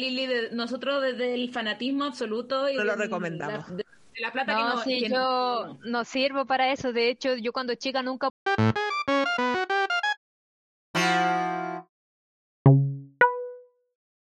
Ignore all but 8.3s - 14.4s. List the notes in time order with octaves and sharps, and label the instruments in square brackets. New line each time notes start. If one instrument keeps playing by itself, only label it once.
[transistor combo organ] G4
A2
G#4
D6
C#4
F5
B3
F#4
G4
F5
G#5
[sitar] F3 E4 F#4
[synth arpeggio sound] C#3
B4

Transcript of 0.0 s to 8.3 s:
Lili, de- nosotros desde el fanatismo absoluto y No lo recomendamos. La, de, de la plata no, que no, sí, que yo no- no sirvo para eso. De hecho, yo cuando chica nunca